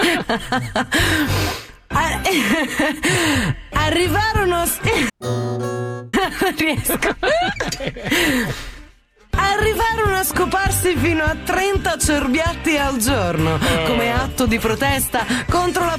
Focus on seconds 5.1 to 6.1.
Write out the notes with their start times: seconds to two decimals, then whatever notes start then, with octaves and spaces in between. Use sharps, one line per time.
5.22 G2 A#2 B3 F#4 D#5
5.60 B2 C#5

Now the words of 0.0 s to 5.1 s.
A- Arrivarono a...